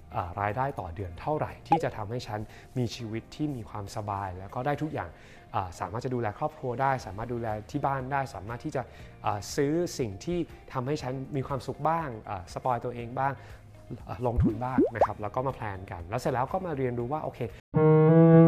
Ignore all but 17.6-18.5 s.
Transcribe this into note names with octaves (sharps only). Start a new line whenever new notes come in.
D#3
E3